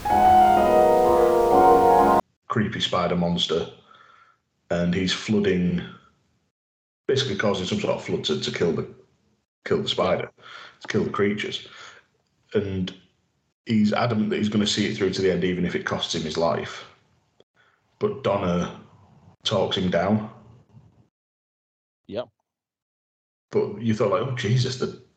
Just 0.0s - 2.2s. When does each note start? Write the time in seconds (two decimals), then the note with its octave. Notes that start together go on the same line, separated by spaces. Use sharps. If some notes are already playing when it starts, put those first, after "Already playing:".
0.05 G#5
0.10 F3 G#3 D#4 F#5
0.25 F#5
0.41 F5
0.57 F#3 B3 F#4 A#4 D#5
1.04 A#3 F4 G#4
1.51 F#3 C#4 F4 A#4 F#5
1.71 F#5
1.75 F5
1.90 G#5
1.99 G#3 C#4 F4 F#5